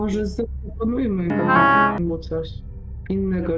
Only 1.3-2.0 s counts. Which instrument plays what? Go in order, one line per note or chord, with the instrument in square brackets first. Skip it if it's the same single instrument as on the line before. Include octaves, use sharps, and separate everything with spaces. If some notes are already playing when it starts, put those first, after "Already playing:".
Already playing: [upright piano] G2 C#3 G#3
F3
[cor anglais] C4
[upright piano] C2 [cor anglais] C#4
[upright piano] G#3